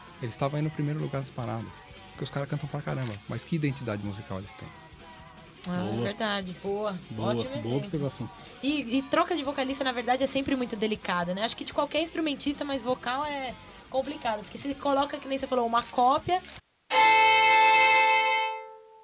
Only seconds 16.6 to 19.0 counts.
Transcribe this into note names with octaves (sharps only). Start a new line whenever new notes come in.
A4 C5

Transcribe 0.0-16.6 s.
Eles estavam aí no primeiro lugar das paradas. Porque os caras cantam pra caramba. Mas que identidade musical eles têm? Ah, Boa. verdade. Boa. Boa, Ótimo boa observação. E, e troca de vocalista, na verdade, é sempre muito delicada, né? Acho que de qualquer instrumentista, mas vocal é complicado. Porque se coloca, que nem você falou, uma cópia,